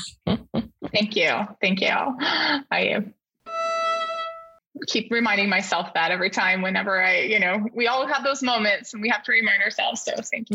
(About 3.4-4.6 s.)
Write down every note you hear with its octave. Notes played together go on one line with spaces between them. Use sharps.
E5